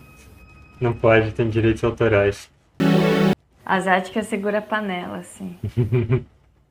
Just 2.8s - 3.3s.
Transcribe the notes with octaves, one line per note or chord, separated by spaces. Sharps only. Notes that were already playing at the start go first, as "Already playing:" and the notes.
Already playing: E3 G3 C#4 F#4 A4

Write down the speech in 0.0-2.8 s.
Não pode, tem direitos autorais.